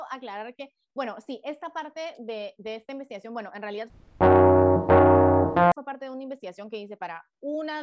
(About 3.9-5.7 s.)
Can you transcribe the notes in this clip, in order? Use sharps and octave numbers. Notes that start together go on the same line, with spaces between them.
F#2 D#3 F#3
F#2 D#3 F#3
F3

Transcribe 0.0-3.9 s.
aclarar que, bueno, sí, esta parte de, de esta investigación, bueno, en realidad